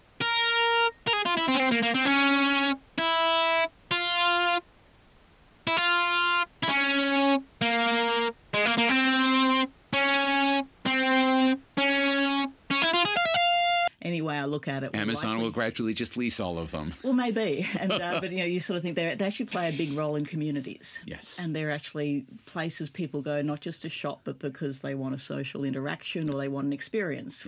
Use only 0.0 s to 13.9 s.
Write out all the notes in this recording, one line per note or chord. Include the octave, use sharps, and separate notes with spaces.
A#4
A#4
G#4
F4
E4
C4
C#4
C4
A#3
A#3
C4
C#4
E4
F4
E4
F4
E4
C#4
A#3
G#3
A#3
A#3
C4
C#4
C4
C#4
C#4
E4
F4
G#4
F5
E5
F5